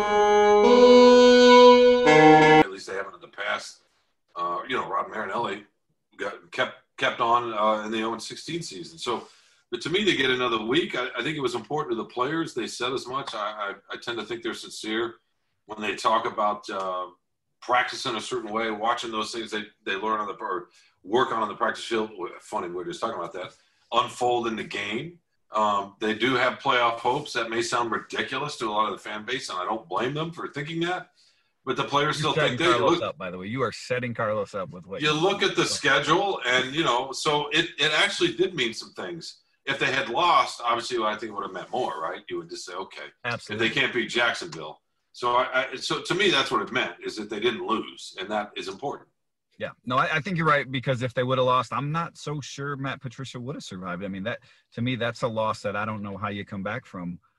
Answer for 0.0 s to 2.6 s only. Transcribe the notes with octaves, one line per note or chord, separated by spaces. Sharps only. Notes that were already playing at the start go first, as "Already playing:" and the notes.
Already playing: G#3
B3
D#3
D#3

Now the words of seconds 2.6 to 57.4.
At least they haven't in the past. Uh, you know, Rod Marinelli got kept kept on uh, in the 0 16 season. So, but to me, they get another week. I, I think it was important to the players. They said as much. I, I, I tend to think they're sincere when they talk about uh, practicing a certain way, watching those things they, they learn on the or work on on the practice field. Funny, we were just talking about that. Unfold in the game. Um, they do have playoff hopes. That may sound ridiculous to a lot of the fan base, and I don't blame them for thinking that. But the players You're still think they Carlos look. up, by the way. You are setting Carlos up with what You look at the schedule, and you know, so it, it actually did mean some things. If they had lost, obviously, I think it would have meant more, right? You would just say, okay, if they can't beat Jacksonville. So, I, I, so to me, that's what it meant is that they didn't lose, and that is important. Yeah, no, I, I think you're right because if they would have lost, I'm not so sure Matt Patricia would have survived. I mean, that to me, that's a loss that I don't know how you come back from.